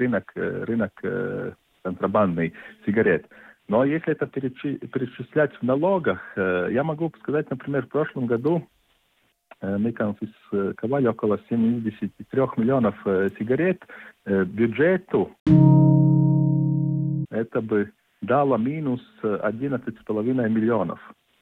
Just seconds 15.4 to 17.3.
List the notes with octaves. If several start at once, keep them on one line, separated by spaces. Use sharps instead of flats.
C#3 F3 D#4